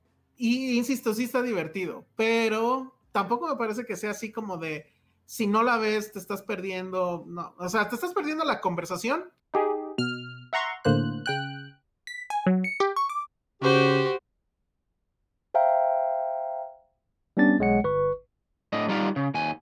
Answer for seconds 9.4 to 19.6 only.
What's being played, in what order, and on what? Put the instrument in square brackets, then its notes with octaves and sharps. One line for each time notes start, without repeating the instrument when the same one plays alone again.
[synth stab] D#4 G4 G#4
B2 F6
E5 F#5 A#5 C6 C#6
A2 D3 A#3 C5 F#6
C#3 G5 F#6
B6
G#5
F#3
C#7
G4
C#6
D6
[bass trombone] C#3 [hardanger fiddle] F#4 C5 [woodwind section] G4
[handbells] C5 E5 F5 G5 A#5
[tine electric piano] G3 B3 C#4 D4 A6
B1 G#3 C#5 F#5 C#7
G1 B4 C#6
[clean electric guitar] A2 D4 D#5
G3 B3 D#4 F4 D5 F5
C#3
D#2 G#5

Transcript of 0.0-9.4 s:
Y insisto, sí está divertido, pero tampoco me parece que sea así como de, si no la ves, te estás perdiendo, no, o sea, te estás perdiendo la conversación,